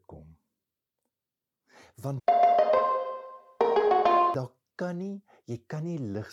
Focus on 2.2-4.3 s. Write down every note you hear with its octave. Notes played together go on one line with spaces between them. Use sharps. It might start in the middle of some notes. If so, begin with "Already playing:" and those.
F5
F5
D#5
C5
A#4
G#4
F#4
F4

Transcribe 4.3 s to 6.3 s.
daar kan nie, jy kan nie lig